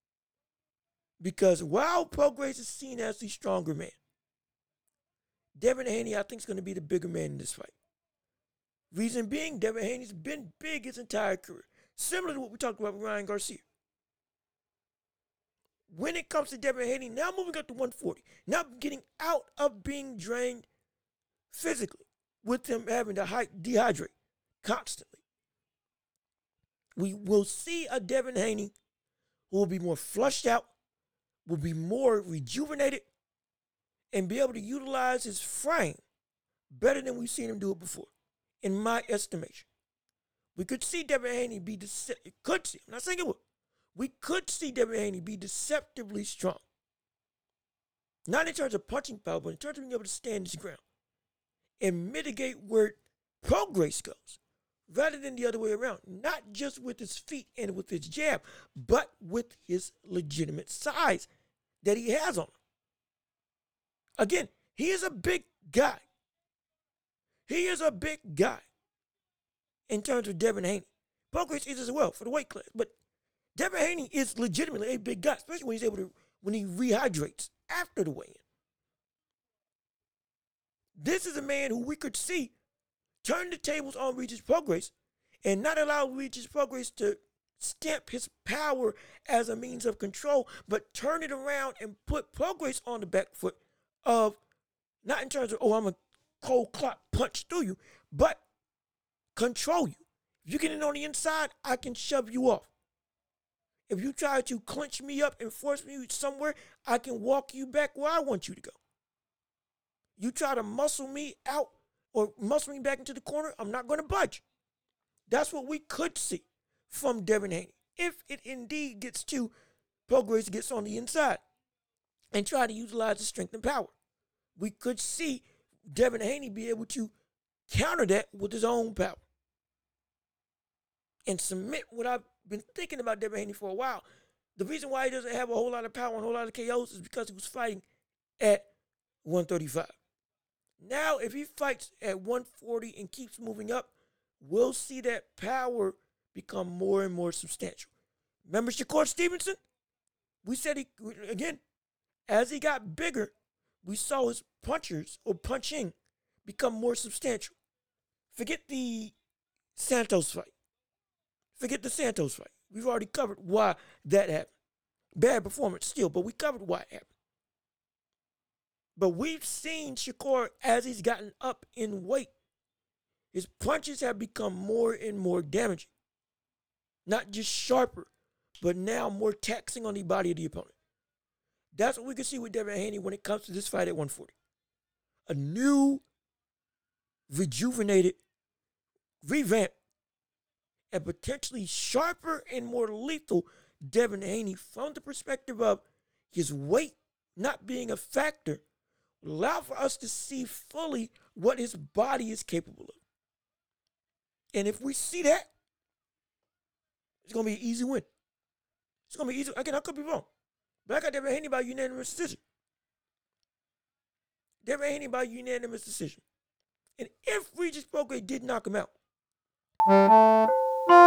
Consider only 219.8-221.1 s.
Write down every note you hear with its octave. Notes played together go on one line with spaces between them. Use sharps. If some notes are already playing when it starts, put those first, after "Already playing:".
Already playing: A5
G3
A3 A5
C5
F4 C6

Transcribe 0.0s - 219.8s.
Because while Prograis is seen as the stronger man, Devin Haney, I think, is going to be the bigger man in this fight. Reason being, Devin Haney's been big his entire career, similar to what we talked about with Ryan Garcia. When it comes to Devin Haney, now moving up to 140, now getting out of being drained physically, with him having to dehydrate constantly. We will see a Devin Haney who will be more flushed out, will be more rejuvenated, and be able to utilize his frame better than we've seen him do it before, in my estimation. We could see Devin Haney be deceptive. Could see. I'm not saying it will. We could see Devin Haney be deceptively strong. Not in terms of punching power, but in terms of being able to stand his ground and mitigate where Prograis goes, rather than the other way around. Not just with his feet and with his jab, but with his legitimate size that he has on him. Again, he is a big guy. He is a big guy in terms of Devin Haney. Prograis is as well for the weight class. But Devin Haney is legitimately a big guy, especially when he's able to when he rehydrates after the weigh-in. This is a man who we could see turn the tables on Regis Prograis and not allow Regis Prograis to stamp his power as a means of control, but turn it around and put Prograis on the back foot of not in terms of, oh, I'm a cold clock punch through you, but control you. If you get in on the inside, I can shove you off. If you try to clinch me up and force me somewhere, I can walk you back where I want you to go. You try to muscle me out or muscle me back into the corner, I'm not going to budge. That's what we could see from Devin Haney. If it indeed gets to Prograis gets on the inside and try to utilize the strength and power. We could see Devin Haney be able to counter that with his own power and submit what I've been thinking about Devin Haney for a while. The reason why he doesn't have a whole lot of power and a whole lot of KOs is because he was fighting at 135. Now, if he fights at 140 and keeps moving up, we'll see that power become more and more substantial. Remember Shakur Stevenson? We said he, again, as he got bigger, we saw his punchers or punching become more substantial. Forget the Santos fight. Forget the Santos fight. We've already covered why that happened. Bad performance still, but we covered why it happened. But we've seen Shakur as he's gotten up in weight. His punches have become more and more damaging. Not just sharper, but now more taxing on the body of the opponent. That's what we can see with Devin Haney when it comes to this fight at 140. A new, rejuvenated, revamped, and potentially sharper and more lethal Devin Haney from the perspective of his weight not being a factor will allow for us to see fully what his body is capable of. And if we see that, it's gonna be an easy win. It's gonna be easy. Again, I could be wrong. But I got Devin Haney by unanimous decision. Devin Haney by unanimous decision. And if Regis Prograis did knock him out,